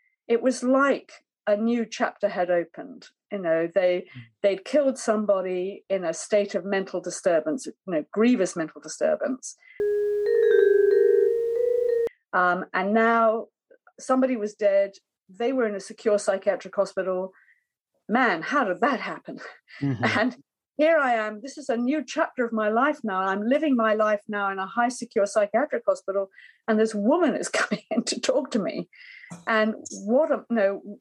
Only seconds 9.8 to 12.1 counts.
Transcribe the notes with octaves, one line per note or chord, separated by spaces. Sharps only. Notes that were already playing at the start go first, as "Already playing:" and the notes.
Already playing: G#4
A#4
A4
G#4
G4
G#4
A#4
B4
A#4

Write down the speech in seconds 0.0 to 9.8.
It was like a new chapter had opened. You know, they mm. they'd killed somebody in a state of mental disturbance, you know, grievous mental disturbance,